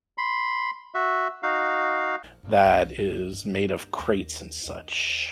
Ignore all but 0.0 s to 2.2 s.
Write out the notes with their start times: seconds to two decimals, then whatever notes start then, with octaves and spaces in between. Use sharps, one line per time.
0.18 B5 C6
0.94 F#4 E5
1.43 D#4 F#4 F5